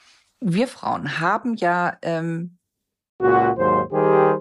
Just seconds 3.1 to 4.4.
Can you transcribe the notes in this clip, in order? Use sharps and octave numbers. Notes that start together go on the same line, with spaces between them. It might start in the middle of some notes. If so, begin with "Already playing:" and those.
C#2 A#2 F#4
D#2 G#2 F#3 C5
D#3 G3 G4 G#4 C5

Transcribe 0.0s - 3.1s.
Wir Frauen haben ja ähm,